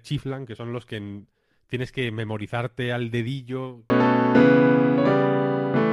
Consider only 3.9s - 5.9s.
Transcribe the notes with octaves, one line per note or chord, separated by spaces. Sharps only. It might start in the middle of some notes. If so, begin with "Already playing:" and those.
Already playing: B2 A3 C#4 B4
A4
C#3 E3 B3 B4
C#5
C#3 G3 B3 D5
E3 A3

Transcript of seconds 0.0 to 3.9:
chiflan, que son los que en- tienes que memorizarte al dedillo